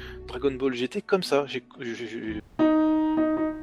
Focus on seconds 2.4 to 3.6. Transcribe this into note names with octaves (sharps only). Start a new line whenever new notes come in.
D#4
D#4
D#4